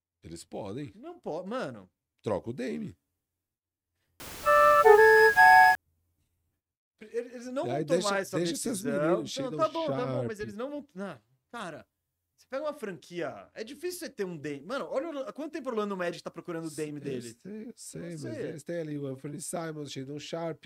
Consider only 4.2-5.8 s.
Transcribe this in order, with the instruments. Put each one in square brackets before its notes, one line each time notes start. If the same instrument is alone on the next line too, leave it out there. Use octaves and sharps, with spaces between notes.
[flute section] D5 E6
G#4 A4 F#5
A4 G#6
F#5 A5 G#6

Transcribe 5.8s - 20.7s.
Eles não vão deixa- tomar essa deixa decisão. meninos, Não, Shadon tá bom, tá bom, Sharp. mas eles não vão. Cara, você pega uma franquia. É difícil você ter um Dame. Mano, olha o- quanto tempo o Orlando Magic tá procurando o Dame Eu dele. sei, eu sei, mas eles têm ali o Anthony Simons, Shadon Sharp.